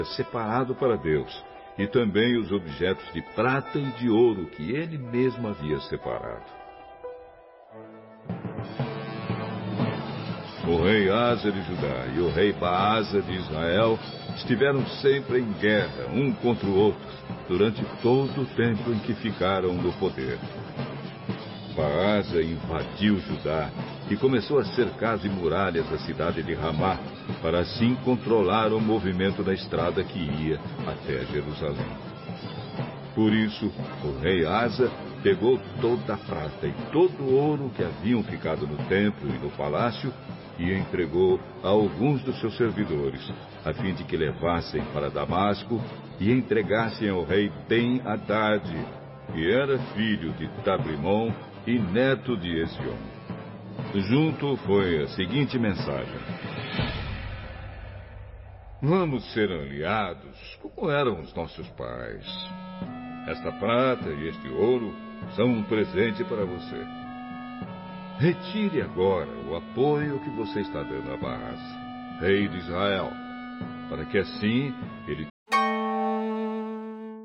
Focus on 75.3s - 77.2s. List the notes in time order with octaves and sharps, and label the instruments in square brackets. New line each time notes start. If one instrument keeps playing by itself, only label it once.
[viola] A3 [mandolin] D#5 G5 C#6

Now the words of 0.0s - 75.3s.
separado para Deus e também os objetos de prata e de ouro que ele mesmo havia separado. O rei Asa de Judá e o rei Baasa de Israel estiveram sempre em guerra, um contra o outro, durante todo o tempo em que ficaram no poder. Baasa invadiu Judá e começou a cercar de muralhas a cidade de Ramá, para assim controlar o movimento da estrada que ia até Jerusalém. Por isso, o rei Asa pegou toda a prata e todo o ouro que haviam ficado no templo e no palácio e entregou a alguns dos seus servidores, a fim de que levassem para Damasco e entregassem ao rei Ben-Hadad, que era filho de Tabrimon e neto de Ezion. Junto foi a seguinte mensagem: Vamos ser aliados como eram os nossos pais. Esta prata e este ouro são um presente para você. Retire agora o apoio que você está dando a Baasa, rei de Israel, para que assim ele